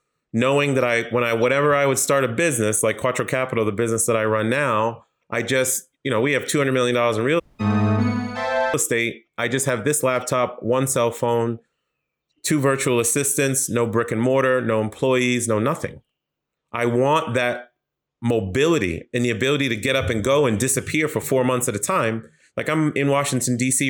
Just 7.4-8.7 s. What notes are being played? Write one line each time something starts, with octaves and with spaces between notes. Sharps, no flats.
G#2 A3 D#6
B3 C#7
C5 E5 G5 A5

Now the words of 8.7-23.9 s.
estate. I just have this laptop, one cell phone, two virtual assistants, no brick and mortar, no employees, no nothing. I want that mobility and the ability to get up and go and disappear for four months at a time like I'm in Washington D.C.